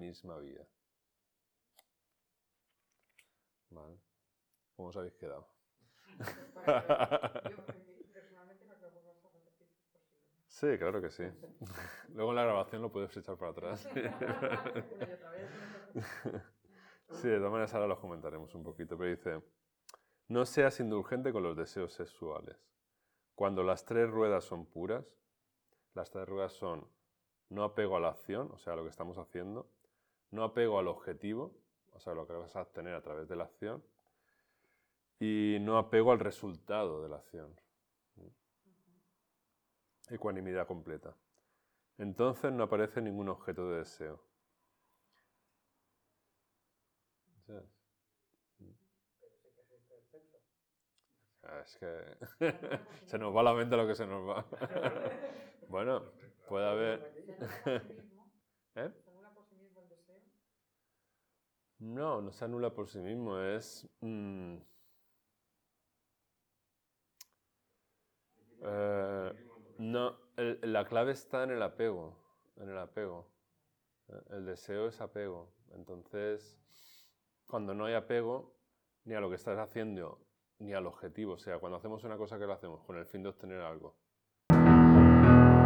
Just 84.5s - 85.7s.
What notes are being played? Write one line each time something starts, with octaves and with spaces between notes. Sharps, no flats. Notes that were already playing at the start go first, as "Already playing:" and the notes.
Already playing: E1 E2 B2
E2
E1
B2